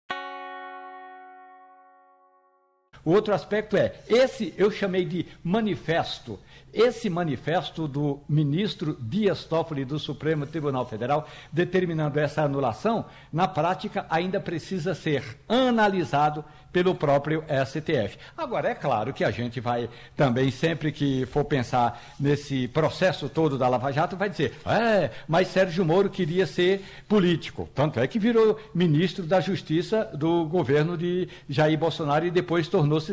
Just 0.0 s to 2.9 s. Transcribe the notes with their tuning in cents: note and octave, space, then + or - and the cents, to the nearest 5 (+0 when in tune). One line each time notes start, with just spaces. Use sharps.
C#4 -10 F#4 +5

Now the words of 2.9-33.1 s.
O outro aspecto é: esse eu chamei de manifesto. Esse manifesto do ministro Dias Toffoli do Supremo Tribunal Federal, determinando essa anulação, na prática ainda precisa ser analisado pelo próprio STF. Agora, é claro que a gente vai também, sempre que for pensar nesse processo todo da Lava Jato, vai dizer: é, mas Sérgio Moro queria ser político. Tanto é que virou ministro da Justiça do governo de Jair Bolsonaro e depois tornou-se